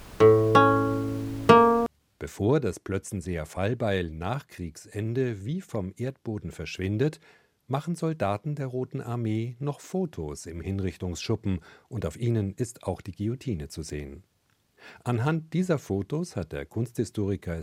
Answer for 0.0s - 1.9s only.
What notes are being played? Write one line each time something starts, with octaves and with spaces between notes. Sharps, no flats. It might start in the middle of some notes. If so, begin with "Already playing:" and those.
A2
C#4
A#3